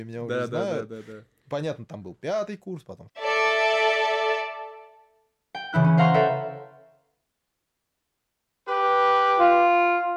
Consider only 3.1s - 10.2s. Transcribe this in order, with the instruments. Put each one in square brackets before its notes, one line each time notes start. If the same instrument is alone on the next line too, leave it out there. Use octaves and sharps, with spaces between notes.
[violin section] A4 D5 E5
[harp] G5
C#3 E3 E4 F#6
C#4
C5 F5 F#5 A#5 C6 C#6
A4 B4 C#5 E5 G5
[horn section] G4 B4
[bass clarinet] F4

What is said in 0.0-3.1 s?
меня уже Да, да, да, знают, да, да. понятно, там был пятый курс, потом